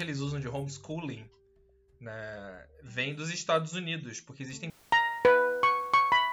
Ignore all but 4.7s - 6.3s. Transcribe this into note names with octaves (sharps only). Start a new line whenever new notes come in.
A#5
B4
C#6
C#6
B5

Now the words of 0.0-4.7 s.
que eles usam de homeschooling né, vem dos Estados Unidos, porque existem